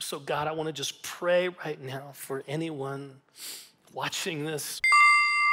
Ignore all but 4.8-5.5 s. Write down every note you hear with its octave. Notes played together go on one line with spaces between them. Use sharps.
C7
D6
C7